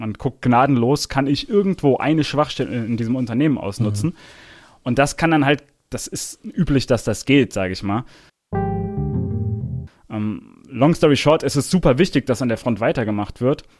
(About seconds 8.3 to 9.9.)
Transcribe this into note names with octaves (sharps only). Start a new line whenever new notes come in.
G#1 F3 G#3 G4
C#2 D3
F#2 B2 F3 C4
A2 A#3
E1 C3